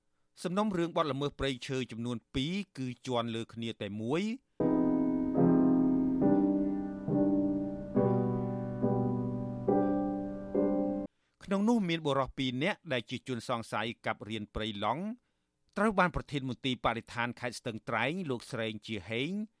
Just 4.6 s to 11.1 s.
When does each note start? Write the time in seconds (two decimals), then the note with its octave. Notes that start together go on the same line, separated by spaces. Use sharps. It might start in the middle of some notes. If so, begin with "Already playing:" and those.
Already playing: C3 F3 B3 D#4 G#4
5.34 C3 F3 B3 D#4 G#4
6.21 D#3 G3 D4
7.08 D#3 G3 D4
7.95 B2 G3 B3
8.81 B2 G3 B3
9.68 G3 D4 G4 C5
10.54 G3 D4 G4 C5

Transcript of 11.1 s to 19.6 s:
ក្នុងនោះមានបុរស2នាក់ដែលជាជនសង្ស័យកັບរៀនព្រៃឡង់ ត្រូវបានប្រធានមន្ទីរបរិស្ថានខេត្តស្ទឹងត្រែងលោកស្រេងជាហេង